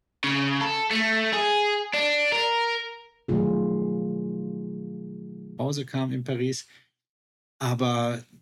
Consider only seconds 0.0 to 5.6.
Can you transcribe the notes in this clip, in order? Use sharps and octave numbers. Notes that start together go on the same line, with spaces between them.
C#3
A4
A3
G#4
D4
A#4
B2 D#3 F#3 A3 F4 G#4